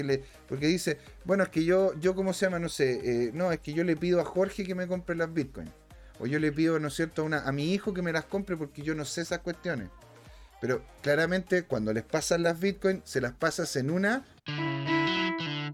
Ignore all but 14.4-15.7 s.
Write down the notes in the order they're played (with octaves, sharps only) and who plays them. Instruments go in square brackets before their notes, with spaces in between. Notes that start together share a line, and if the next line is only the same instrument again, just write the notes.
[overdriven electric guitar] D3
[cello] E4
[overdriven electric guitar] C#3
[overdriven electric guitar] D3 [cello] E4
[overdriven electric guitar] F#3
E3
D3